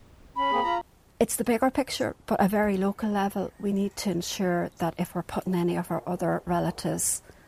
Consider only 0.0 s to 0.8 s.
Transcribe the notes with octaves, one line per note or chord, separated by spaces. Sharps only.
C#4 B5
A#3 C4 G#4
F4 A#5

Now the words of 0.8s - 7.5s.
it's the bigger picture, but at a very local level, we need to ensure that if we're putting any of our other relatives